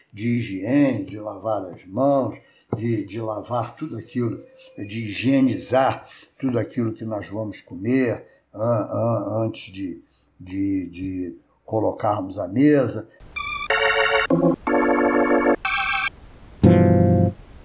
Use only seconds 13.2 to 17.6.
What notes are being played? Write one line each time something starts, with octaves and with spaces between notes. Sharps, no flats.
D6
A4 C#5 F5 F#5 A#5
E3 F3 C4 C#4
B3 D4 F4 A4 C#5
G5 C#6 D6 E6
G2 B2 E3 F3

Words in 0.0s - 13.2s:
de higiene, de lavar as mãos, de, de lavar tudo aquilo, de higienizar tudo aquilo que nós vamos comer antes de, de, de colocarmos à mesa.